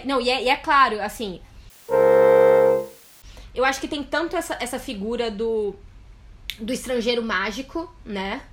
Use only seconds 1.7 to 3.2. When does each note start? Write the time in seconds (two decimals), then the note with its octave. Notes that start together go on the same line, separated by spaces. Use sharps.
1.91 C#2 A4 A#4 C5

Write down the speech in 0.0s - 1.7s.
Não, e é, e é claro, assim,